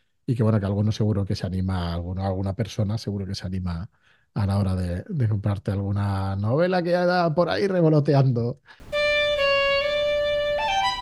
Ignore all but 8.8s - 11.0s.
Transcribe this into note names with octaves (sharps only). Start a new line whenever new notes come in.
D5
C#5
D5
A5
G5
B5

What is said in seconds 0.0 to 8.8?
y que bueno, que alguno seguro que se anima, alguno, alguna persona seguro que se anima a la hora de, de comprarte alguna novela que haya por ahí revoloteando.